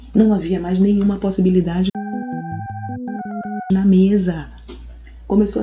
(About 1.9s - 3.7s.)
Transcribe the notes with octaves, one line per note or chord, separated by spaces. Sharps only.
G#3 G5
B3
E3
G#2
G#2
B3
G#3 G5
F#5
G#3
F5
G#3 F#5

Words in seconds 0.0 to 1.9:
não havia mais nenhuma possibilidade